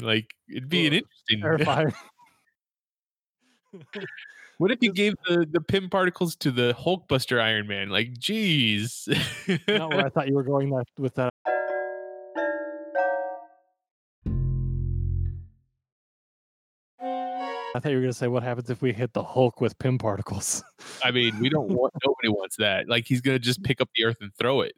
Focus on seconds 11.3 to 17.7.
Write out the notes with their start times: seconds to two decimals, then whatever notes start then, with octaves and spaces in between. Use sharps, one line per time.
11.45 F#4 B4 D5 D#5 F#5 A#5
11.68 F#4 D5
12.35 D#4 E4 B4 D5 E5
12.95 C#5 F5 F#5 A#5 D6
14.26 F1 F4
17.00 C4 F#5
17.39 A#4 C#5 B5